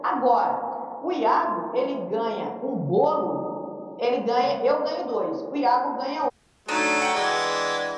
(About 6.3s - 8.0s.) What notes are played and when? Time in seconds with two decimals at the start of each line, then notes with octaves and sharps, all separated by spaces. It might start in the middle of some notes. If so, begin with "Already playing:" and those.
6.68 F#3 A3 D4 D#4
7.02 F#5 G5
7.15 E3 G#3 D4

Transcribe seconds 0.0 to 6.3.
Agora, o Iago, ele ganha um bolo, ele ganha, eu ganho dois, o Iago ganha